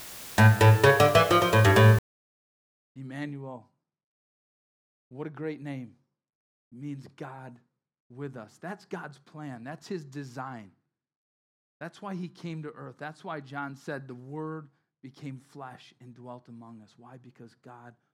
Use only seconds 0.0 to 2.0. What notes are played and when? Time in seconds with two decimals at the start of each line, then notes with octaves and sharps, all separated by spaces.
0.38 A2
0.61 A2
0.84 C#3
1.00 D3
1.15 E3
1.31 F3
1.42 F3
1.53 A2
1.65 G2
1.76 A2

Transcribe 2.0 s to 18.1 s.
Emmanuel, what a great name means God with us. That's God's plan, that's His design. That's why He came to earth. That's why John said the Word became flesh and dwelt among us. Why? Because God